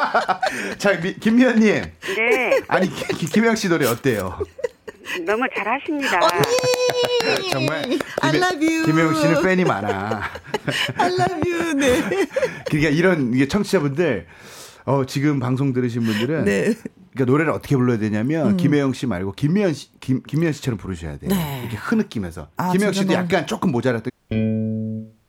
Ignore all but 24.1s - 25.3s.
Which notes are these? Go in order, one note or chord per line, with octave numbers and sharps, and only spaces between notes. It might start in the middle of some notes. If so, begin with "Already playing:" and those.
A2